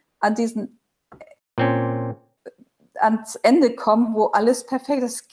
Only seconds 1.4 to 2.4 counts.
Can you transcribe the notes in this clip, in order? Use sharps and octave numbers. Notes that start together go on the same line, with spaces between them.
A#2 C4 C#4